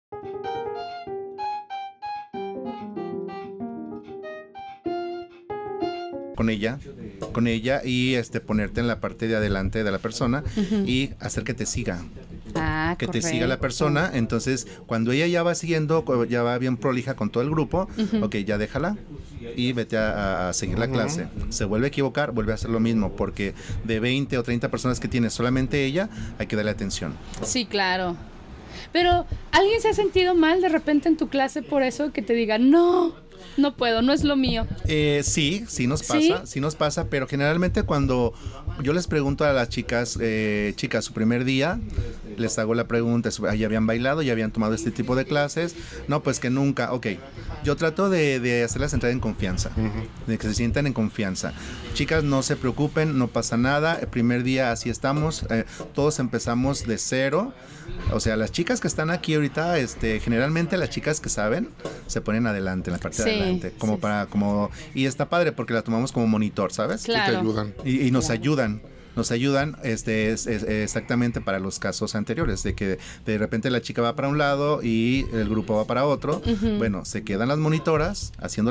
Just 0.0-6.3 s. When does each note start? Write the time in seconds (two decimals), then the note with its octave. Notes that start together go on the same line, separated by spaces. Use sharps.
0.12 G#4
0.23 G4
0.33 G#4
0.44 A#4 G5
0.55 A#4
0.66 G#4
0.76 F5
1.07 G4
1.38 G#5
1.70 G5
2.02 G#5
2.34 G3 G5
2.55 C4
2.65 A#3 G#4
2.81 G#3
2.96 F3 G4
3.12 G3
3.28 G4
3.44 G3
3.60 A#3
3.76 D#4
3.91 G#4
4.08 G4
4.23 D#5
4.55 G5
4.86 F4 F5
5.50 G#4
5.66 G4
5.81 F4 F5
6.13 C#4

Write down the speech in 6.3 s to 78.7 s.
con ella, con ella y este ponerte en la parte de adelante de la persona y hacer que te siga. Ah, que te siga la persona. Entonces, cuando ella ya va siguiendo, ya va bien prolija con todo el grupo, ok, ya déjala y vete a, a- a seguir la clase. Se vuelve a equivocar, vuelve a hacer lo mismo, porque de 20 o 30 personas que tiene solamente ella, hay que darle atención. Sí, claro. Pero, ¿alguien se ha sentido mal de repente en tu clase por eso que te diga, no, no puedo, no es lo mío? Eh, sí, sí nos pasa, ¿Sí? nos pasa, pero generalmente cuando yo les pregunto a las chicas, eh, chicas, su primer día, les hago la pregunta, su- ¿ya habían bailado, ya habían tomado este tipo de clases? No, pues que nunca, ok. Yo trato de, de hacerlas entrar en confianza, de que se sientan en confianza. Chicas, no se preocupen, no pasa nada, el primer día así estamos, eh, todos empezamos de cero. O sea, las chicas que están aquí ahorita, este, generalmente las chicas que saben se ponen adelante en la parte Sí, de adelante, como sí, para, como, y está padre porque la tomamos como monitor, ¿sabes? Claro. te ayudan. Y, y nos ayudan. Nos ayudan este, es, es- exactamente para los casos anteriores, de que de repente la chica va para un lado y el grupo va para otro. Bueno, se quedan las monitoras haciendo